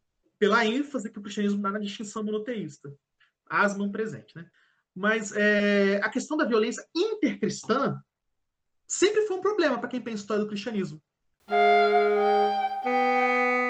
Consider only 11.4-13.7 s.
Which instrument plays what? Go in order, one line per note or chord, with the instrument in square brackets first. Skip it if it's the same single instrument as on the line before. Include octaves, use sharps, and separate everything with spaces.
[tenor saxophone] G#3 [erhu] F5
[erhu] G5
[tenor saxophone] B3 [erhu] G5